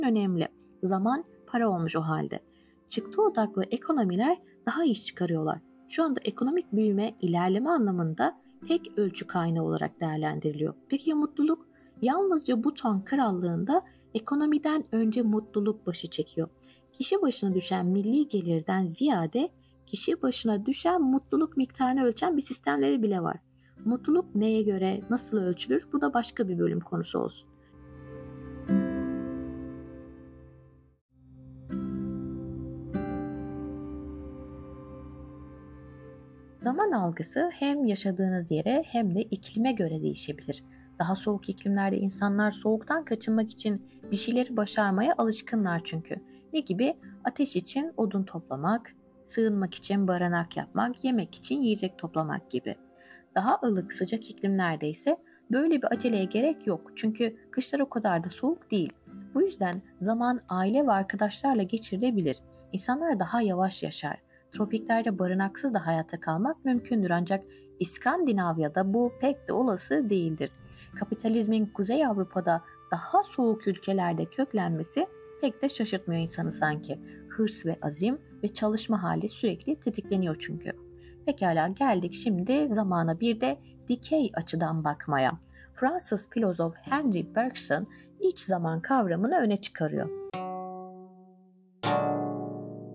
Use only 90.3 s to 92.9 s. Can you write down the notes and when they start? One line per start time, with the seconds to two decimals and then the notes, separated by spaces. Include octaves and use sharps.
90.33 F#3
91.83 A#2 D3 F#3 G#3 D4 F#4